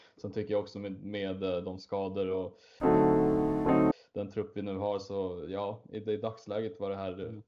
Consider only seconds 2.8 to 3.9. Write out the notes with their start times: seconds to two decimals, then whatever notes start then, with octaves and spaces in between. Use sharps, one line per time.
2.81 D3 F#3 A3 C4 D#4
3.65 D3 F#3 A3 C4 D#4